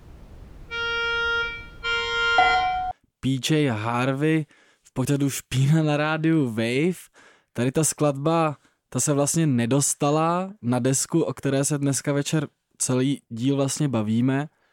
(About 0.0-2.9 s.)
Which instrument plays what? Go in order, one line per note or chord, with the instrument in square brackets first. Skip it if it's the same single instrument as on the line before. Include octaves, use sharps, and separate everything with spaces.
[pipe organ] A#4
A#4 C6 F6
[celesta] F#5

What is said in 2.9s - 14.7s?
PJ Harvey v pořadu Špína na rádiu Wave. Tady ta skladba, ta se vlastně nedostala na desku, o které se dneska večer celý díl vlastně bavíme.